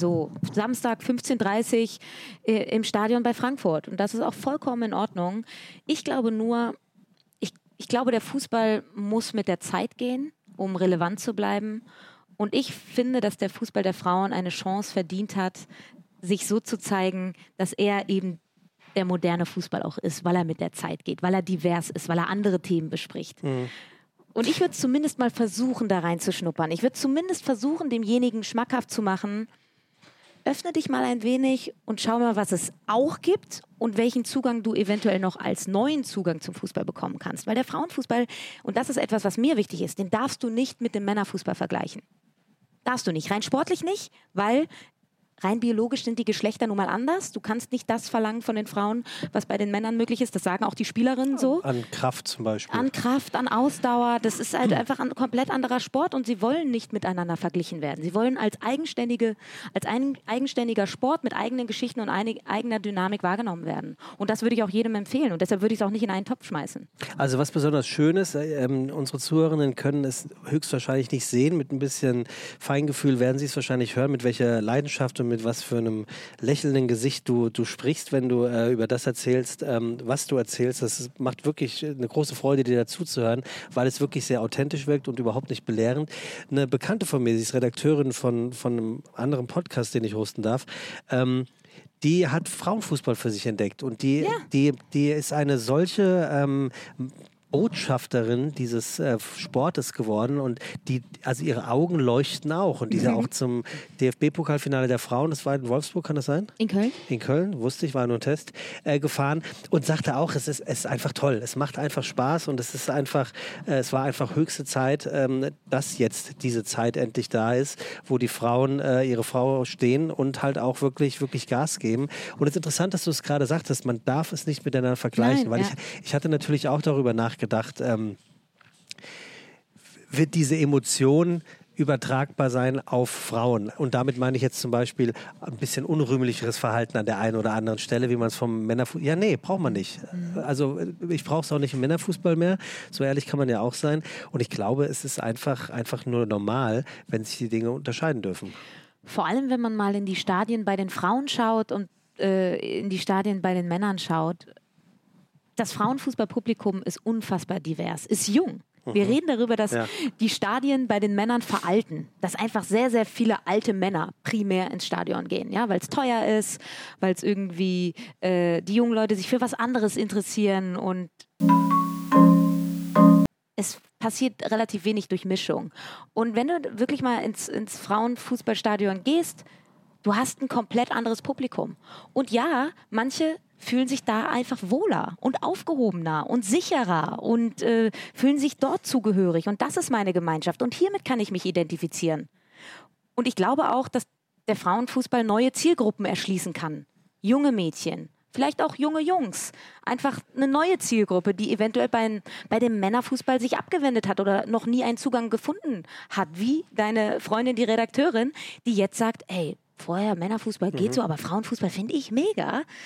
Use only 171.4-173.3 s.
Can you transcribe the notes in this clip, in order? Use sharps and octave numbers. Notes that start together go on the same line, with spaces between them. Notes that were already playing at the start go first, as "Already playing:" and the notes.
Already playing: F3 G#3 C#4
B5
C#6
F3 G#3 C#4 C6
F3 G#3 C#4 C6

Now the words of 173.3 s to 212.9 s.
es passiert relativ wenig Durchmischung. Und wenn du wirklich mal ins, ins Frauenfußballstadion gehst, du hast ein komplett anderes Publikum. Und ja, manche fühlen sich da einfach wohler und aufgehobener und sicherer und äh, fühlen sich dort zugehörig. Und das ist meine Gemeinschaft. Und hiermit kann ich mich identifizieren. Und ich glaube auch, dass der Frauenfußball neue Zielgruppen erschließen kann. Junge Mädchen, vielleicht auch junge Jungs. Einfach eine neue Zielgruppe, die eventuell bei, bei dem Männerfußball sich abgewendet hat oder noch nie einen Zugang gefunden hat. Wie deine Freundin, die Redakteurin, die jetzt sagt, ey, vorher Männerfußball geht mhm. so, aber Frauenfußball finde ich mega.